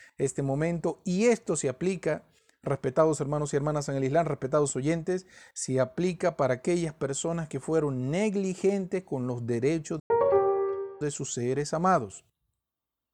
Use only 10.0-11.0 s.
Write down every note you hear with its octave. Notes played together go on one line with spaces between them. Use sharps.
A#4
C#5
G4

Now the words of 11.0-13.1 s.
de sus seres amados.